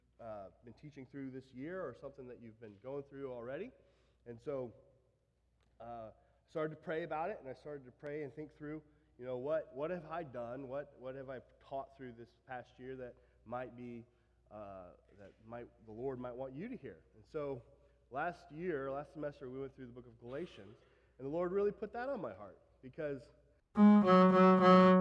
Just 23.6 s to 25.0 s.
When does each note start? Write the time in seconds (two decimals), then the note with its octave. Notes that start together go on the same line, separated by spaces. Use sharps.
23.76 G#3
24.04 F#3
24.33 F#3
24.61 F#3